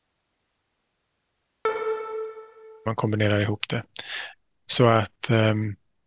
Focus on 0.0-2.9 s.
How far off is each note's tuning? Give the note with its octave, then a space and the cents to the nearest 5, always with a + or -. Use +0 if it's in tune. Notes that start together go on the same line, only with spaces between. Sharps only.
A4 +0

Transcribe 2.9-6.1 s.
man kombinerar ihop det. Så att ehm,